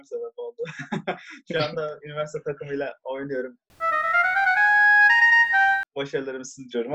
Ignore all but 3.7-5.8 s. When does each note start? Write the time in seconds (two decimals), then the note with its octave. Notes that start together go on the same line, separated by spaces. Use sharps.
3.81 E5
3.92 D#5
4.03 E5
4.13 F5
4.24 F#5
4.35 G5
4.46 F#5
4.56 G#5
5.10 A#5
5.21 A#5
5.32 A#5
5.53 G5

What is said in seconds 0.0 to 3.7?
sebep oldu. Şu anda üniversite takımıyla oynuyorum.